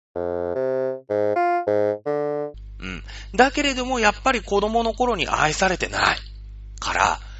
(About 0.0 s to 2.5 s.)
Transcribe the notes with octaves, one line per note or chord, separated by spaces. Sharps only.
F2
C3
G#2
F4
G#2
D3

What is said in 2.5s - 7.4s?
うん。だけれども、やっぱり子供の頃に愛されてない。から、